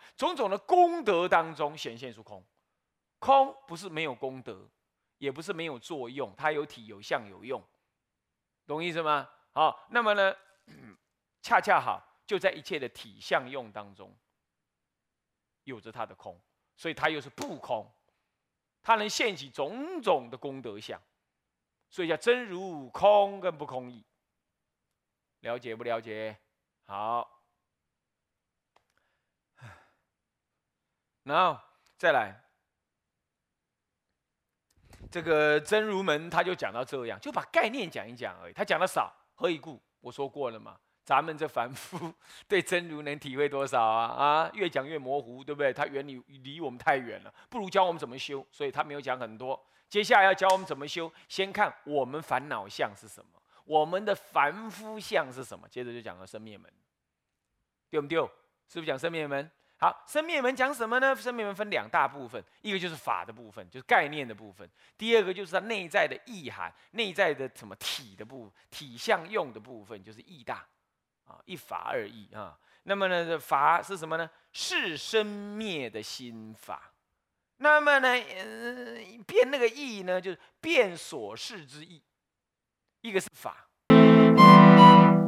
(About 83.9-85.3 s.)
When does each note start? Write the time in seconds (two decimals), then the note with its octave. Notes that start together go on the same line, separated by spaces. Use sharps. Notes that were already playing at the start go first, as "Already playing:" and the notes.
Already playing: E3 A3 C4
84.38 E3 G3 B3 C6
84.77 B5